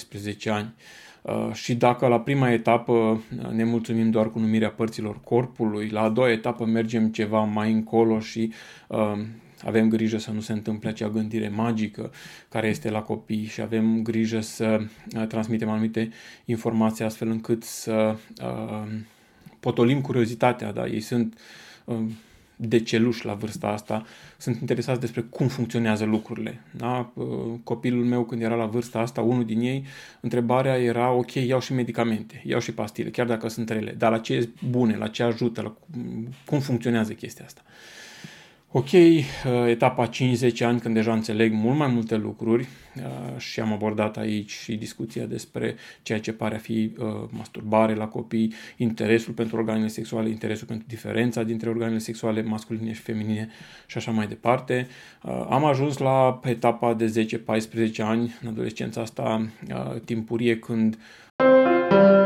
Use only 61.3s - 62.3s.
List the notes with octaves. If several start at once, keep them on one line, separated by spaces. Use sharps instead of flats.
C4
F4
G3